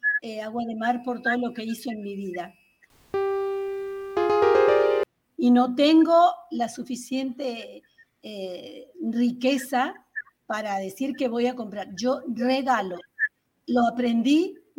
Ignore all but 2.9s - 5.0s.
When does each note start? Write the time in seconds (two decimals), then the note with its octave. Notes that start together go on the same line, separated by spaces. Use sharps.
3.14 G4
4.17 F4 G#4
4.29 F4 G#4
4.42 G4 A#4
4.55 G#4 C5
4.68 A#4 D5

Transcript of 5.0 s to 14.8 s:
y no tengo la suficiente eh, riqueza para decir que voy a comprar, yo regalo. Lo aprendí